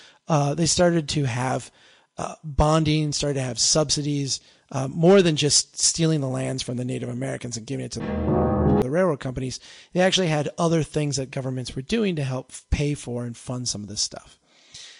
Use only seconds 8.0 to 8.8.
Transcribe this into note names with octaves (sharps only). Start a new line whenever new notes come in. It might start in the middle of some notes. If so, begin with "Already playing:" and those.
Already playing: E1 D#2 D#3
E1 D#2 D#3
D#3 G#3